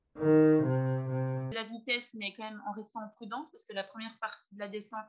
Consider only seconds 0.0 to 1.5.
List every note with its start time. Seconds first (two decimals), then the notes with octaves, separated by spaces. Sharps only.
0.17 D#3
0.63 C3
1.09 C3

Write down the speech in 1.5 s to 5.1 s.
la vitesse, mais quand même en restant en prudence, parce que la première partie de la descente,